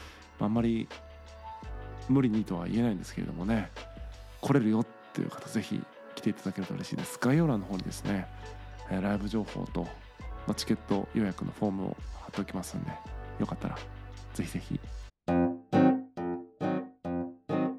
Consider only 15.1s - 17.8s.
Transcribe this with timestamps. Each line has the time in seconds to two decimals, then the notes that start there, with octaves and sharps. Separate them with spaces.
15.28 F2
15.73 D#3 F#3 C4 D#4
16.17 F2
16.61 D#3 F#3 C4 D#4
17.05 F2
17.49 D#3 F#3 C4 D#4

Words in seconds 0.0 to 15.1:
あ、んまり無理にとは言えないんですけれどもね来れるよっていう方是非来ていただけると嬉しいです。概要欄の方にですねライブ情報と、チケット予約のフォームを貼っておきますんでよかったらぜひぜひ